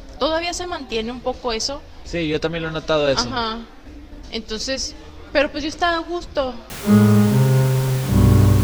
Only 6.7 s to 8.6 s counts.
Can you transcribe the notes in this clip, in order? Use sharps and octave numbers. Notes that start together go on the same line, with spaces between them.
A2 G#3
C3
B1 G2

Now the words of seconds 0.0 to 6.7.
Todavía se mantiene un poco eso. Sí, yo también lo he notado eso. Ajá. Entonces, pero pues yo estaba a gusto,